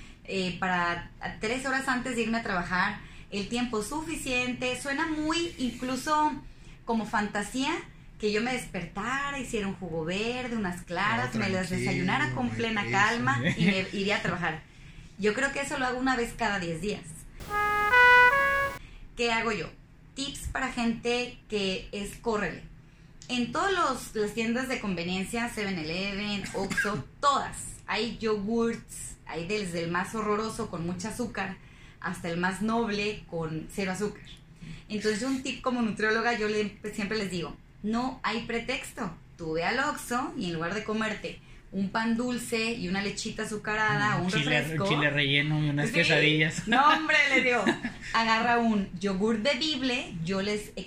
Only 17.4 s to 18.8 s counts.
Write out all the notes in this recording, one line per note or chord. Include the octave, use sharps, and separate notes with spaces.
G#4
B4
C#5